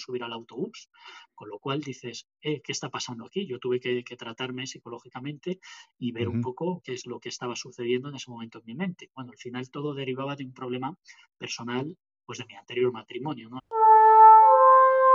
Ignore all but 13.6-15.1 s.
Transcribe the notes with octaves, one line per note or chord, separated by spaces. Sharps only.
A4
C5